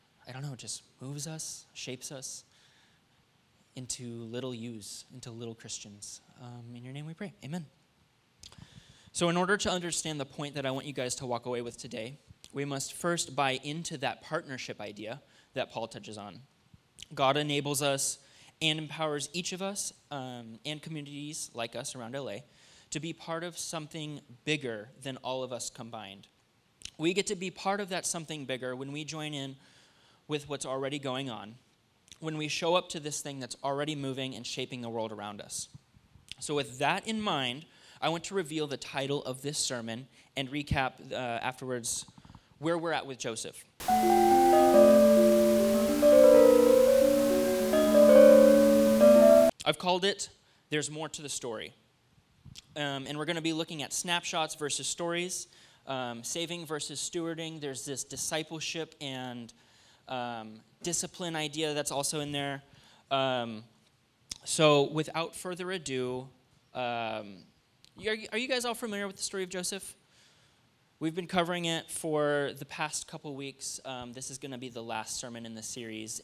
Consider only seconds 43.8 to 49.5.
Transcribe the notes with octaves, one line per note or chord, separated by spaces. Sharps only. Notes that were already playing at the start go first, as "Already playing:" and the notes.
A3 F#5
F4
G5
F4
C4 G5
F4
D#5
C4
A3 D5
A3
A3
F4
A3
A3
G4
A#3
D4
A#3 D5
A#3 C5
B4
D4 A#4
A#3 B4
A#3
C5
A#3
A#3 C#5
D4
A#3
F#4
F#4
A3
D4 D#5
A3
D5
A3
C5
D4 C#5
A3
D4
A3
A3
A3
B3 D5
E4
E5
B3